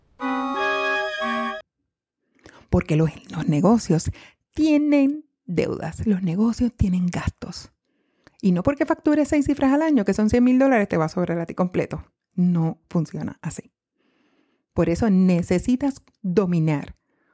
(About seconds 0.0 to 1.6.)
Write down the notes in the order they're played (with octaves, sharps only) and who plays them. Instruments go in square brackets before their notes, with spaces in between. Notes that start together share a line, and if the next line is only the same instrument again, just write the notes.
[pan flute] C4 [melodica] C#4 D#6 [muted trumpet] B4
[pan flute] G4 [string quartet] D#5 G#6 [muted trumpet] G#5
[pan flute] A#3 [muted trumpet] G4 [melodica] C#6